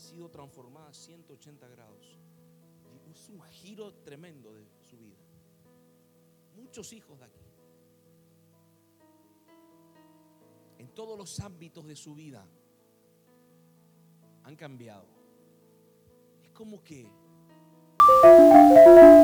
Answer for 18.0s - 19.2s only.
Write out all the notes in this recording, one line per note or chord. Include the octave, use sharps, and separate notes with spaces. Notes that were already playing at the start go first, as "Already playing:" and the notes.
Already playing: D6
C5
F4 E5
D4
G5
D4 F5
C5
E5
F4
E5
D4